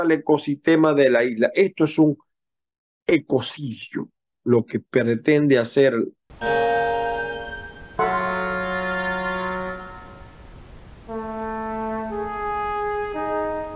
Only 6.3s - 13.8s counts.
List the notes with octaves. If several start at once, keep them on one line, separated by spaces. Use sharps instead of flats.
A#2 C#3 F5 A#5 G6
F#3 F4 A4 E5 F#5 C6
A3
G#4
D#4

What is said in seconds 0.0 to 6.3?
al ecosistema de la isla. Esto es un ecocidio, lo que pretende hacer